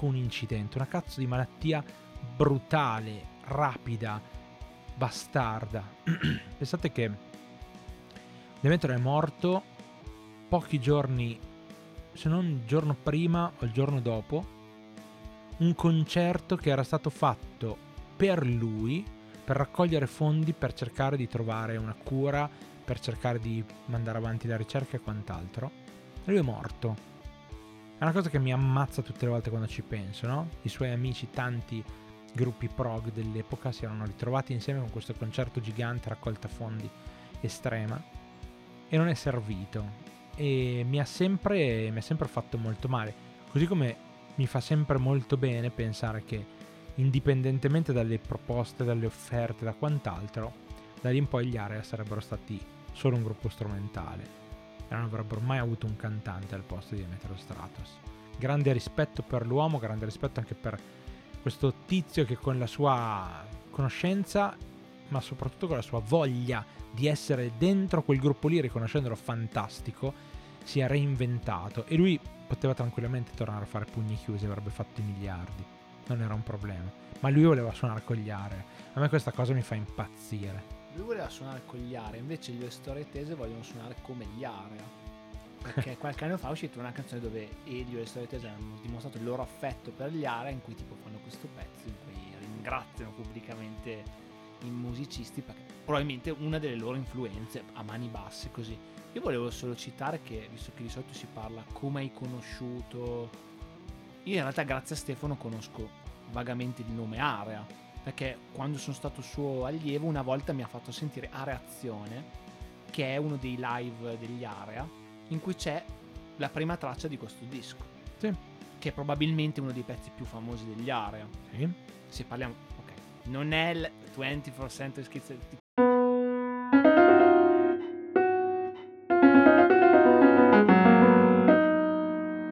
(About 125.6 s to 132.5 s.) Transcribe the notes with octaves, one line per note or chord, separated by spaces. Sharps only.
B3
C#4
D#4
F4
F#4
F4
F#4
F4
C#4
C#4
D#4
F4
F#4
F4
D#4
B3
C#4
B3
G#3
F#3
A#3
B3
D#4